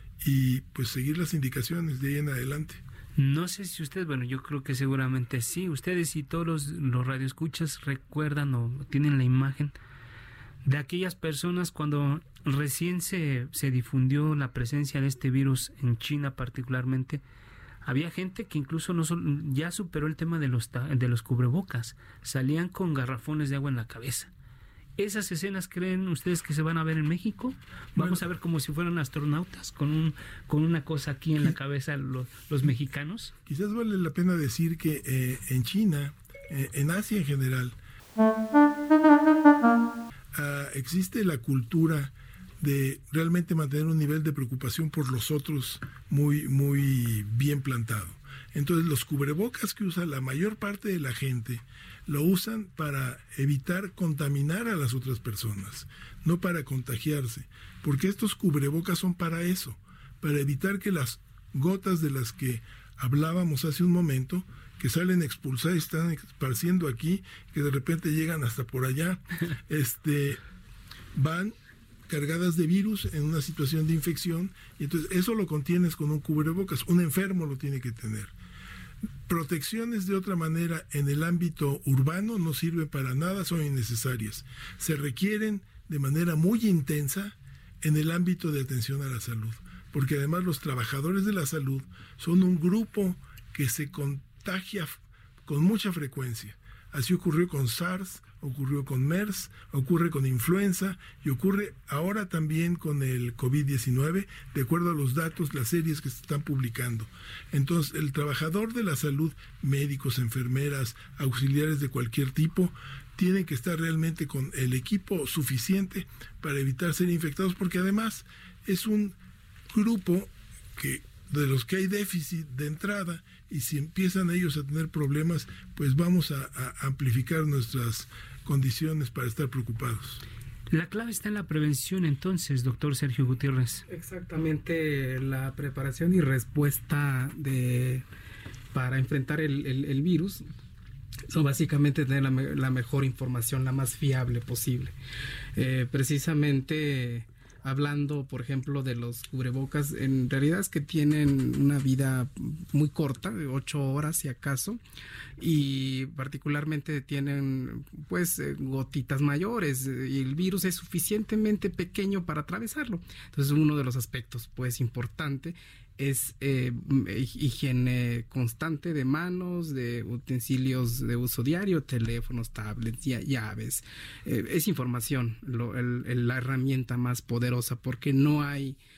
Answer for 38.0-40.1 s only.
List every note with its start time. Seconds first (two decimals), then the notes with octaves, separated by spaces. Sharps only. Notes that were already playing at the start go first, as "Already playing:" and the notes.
38.19 A3
38.54 D4
38.91 D#4
39.04 D#4
39.09 D4
39.26 D#4
39.45 D4
39.63 A#3